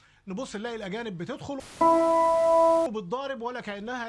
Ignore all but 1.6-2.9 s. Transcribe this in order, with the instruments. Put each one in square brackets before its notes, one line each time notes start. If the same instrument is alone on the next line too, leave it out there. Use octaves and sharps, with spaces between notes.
[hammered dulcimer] E4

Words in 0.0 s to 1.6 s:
نبص نلاقي الأجانب بتدخل